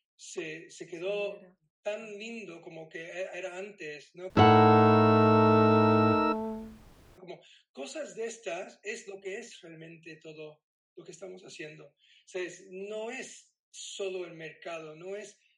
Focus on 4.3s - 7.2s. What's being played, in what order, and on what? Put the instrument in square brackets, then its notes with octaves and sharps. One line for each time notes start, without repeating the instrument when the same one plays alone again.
[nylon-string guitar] A2 F#5 [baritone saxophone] A3 [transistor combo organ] D#4 A#4 E6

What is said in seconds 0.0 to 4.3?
se, se quedó tan lindo como que e, era antes, ¿no?